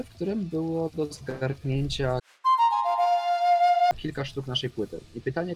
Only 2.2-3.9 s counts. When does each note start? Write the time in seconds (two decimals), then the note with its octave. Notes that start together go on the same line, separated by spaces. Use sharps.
2.45 C6
2.58 A#5
2.71 G#5
2.85 F5
2.98 F5